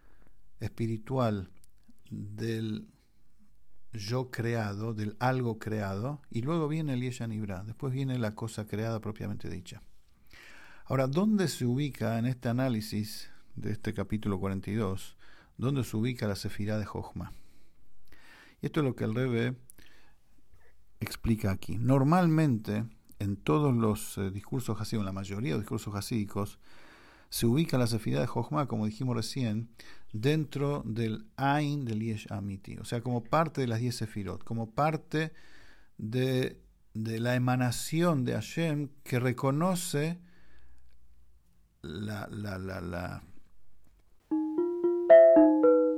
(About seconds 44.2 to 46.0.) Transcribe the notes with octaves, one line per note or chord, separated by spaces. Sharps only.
D#4
F4
F4
C5 E5
D#4
B4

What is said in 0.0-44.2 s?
espiritual del yo creado, del algo creado, y luego viene el Yeshanibra, después viene la cosa creada propiamente dicha. Ahora, ¿dónde se ubica en este análisis de este capítulo 42, dónde se ubica la Sefirá de Jochma? Y esto es lo que el Rebe explica aquí. Normalmente, en todos los eh, discursos hasídicos, en la mayoría de los discursos hasídicos, se ubica la Sefirá de Jochma, como dijimos recién, dentro del Ain del Yesh Amiti, o sea, como parte de las diez Sefirot, como parte de, la emanación de Hashem que reconoce la, la, la,